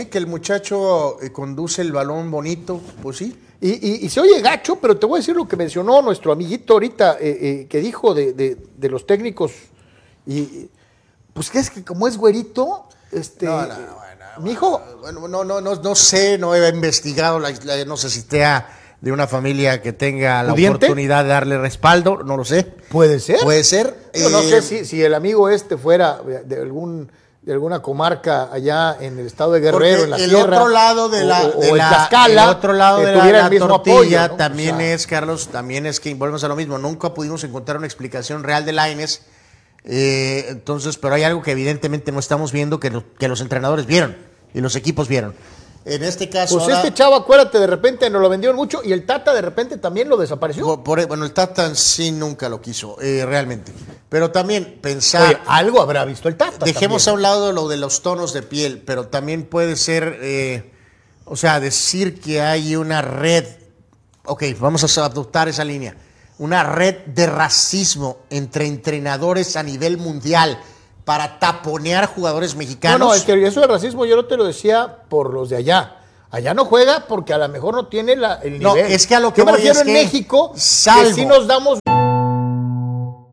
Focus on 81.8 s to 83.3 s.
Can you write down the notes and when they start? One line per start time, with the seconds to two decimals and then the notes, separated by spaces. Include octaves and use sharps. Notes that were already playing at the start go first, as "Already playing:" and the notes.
81.86 B2 A5